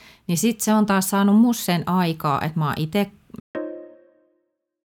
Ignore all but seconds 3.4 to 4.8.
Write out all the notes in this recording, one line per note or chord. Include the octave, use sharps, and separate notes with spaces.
D#4 F4 C5 C#5 D#5